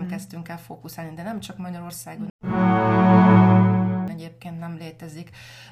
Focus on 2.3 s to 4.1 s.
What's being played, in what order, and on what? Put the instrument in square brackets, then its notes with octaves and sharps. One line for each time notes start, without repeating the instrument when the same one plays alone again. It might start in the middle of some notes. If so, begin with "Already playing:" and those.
[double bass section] A2 F#3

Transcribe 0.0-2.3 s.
mm. kezdtünk el fókuszálni, de nem csak Magyarországon mm.